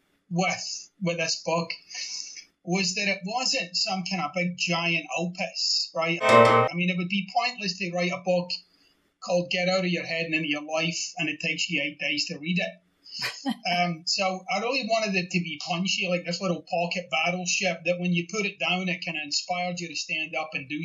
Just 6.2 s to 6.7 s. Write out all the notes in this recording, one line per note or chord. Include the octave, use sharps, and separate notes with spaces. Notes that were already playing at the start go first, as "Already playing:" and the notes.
Already playing: A3 C4 D#4
A#2
A#2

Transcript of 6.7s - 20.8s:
I mean, it would be pointless to write a book called Get Out of Your Head and Into Your Life, and it takes you eight days to read it. um, so I really wanted it to be punchy, like this little pocket battleship that when you put it down, it kind of inspired you to stand up and do